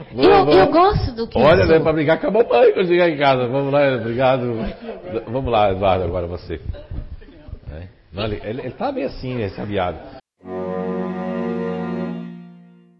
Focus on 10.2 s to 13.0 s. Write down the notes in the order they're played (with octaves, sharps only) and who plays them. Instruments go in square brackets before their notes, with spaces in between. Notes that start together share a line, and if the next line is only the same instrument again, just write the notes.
[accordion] F#2 [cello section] F3 A#3 F4